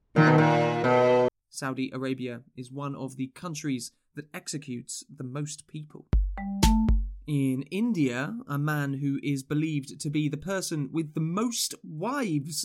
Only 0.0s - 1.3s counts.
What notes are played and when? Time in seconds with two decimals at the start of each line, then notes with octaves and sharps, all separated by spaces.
0.16 A#2 D#3
0.27 B2
0.38 A#2
0.84 B2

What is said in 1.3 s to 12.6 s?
Saudi Arabia is one of the countries that executes the most people. In India, a man who is believed to be the person with the most wives